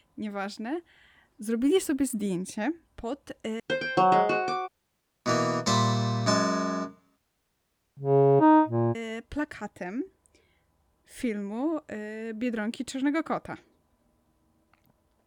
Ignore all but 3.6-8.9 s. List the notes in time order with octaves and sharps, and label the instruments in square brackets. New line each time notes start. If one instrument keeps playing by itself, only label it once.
[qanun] C5
G5
F#3
G#3
F#4
D6
[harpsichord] B2 E3 A#3
A#2 G3 C5 E5 A5 B5
F#2 G#3 A5
[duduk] C#3
D#4
A#2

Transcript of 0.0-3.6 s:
nieważne. Zrobili sobie zdjęcie pod e,